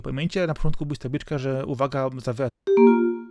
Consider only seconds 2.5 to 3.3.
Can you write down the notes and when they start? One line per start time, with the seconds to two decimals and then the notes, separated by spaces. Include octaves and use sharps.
2.67 G4
2.77 A#3
2.87 F4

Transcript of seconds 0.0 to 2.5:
pamięci, a na początku być tabliczka, że uwaga, zawiera